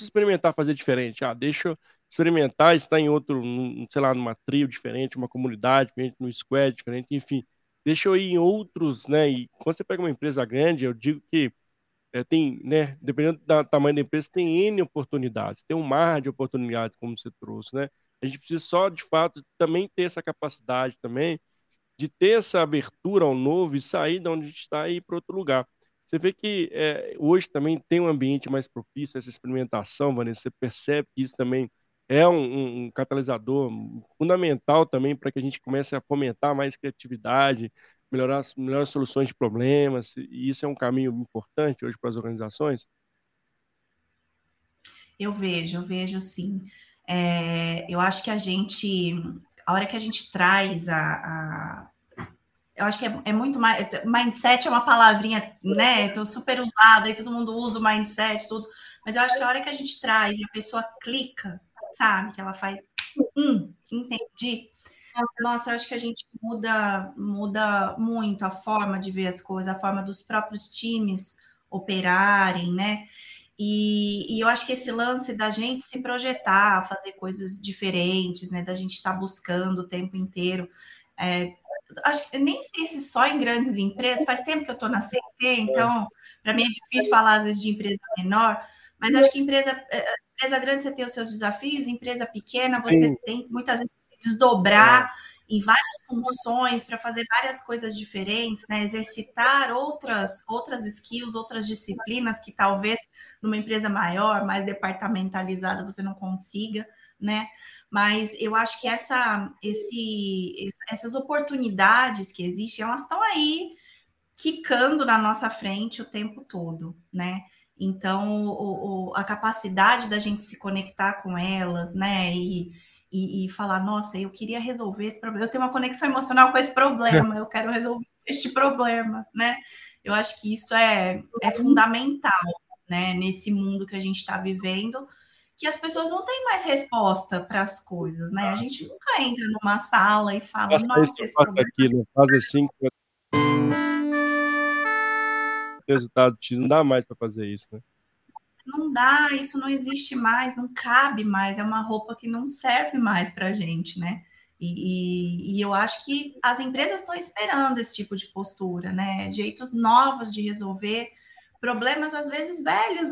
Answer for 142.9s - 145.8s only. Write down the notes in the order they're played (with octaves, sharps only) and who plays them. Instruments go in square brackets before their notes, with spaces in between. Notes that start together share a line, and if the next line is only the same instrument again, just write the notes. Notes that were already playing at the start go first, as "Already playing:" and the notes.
[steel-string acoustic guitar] B2 D3 [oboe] C6
[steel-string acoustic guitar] D4 [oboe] E4
[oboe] D5
A4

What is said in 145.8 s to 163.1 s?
ter resultado, não dá mais para fazer isso, né? Não dá, isso não existe mais, não cabe mais, é uma roupa que não serve mais para a gente, né? E, e, e, eu acho que as empresas estão esperando esse tipo de postura, né? Jeitos novos de resolver problemas, às vezes velhos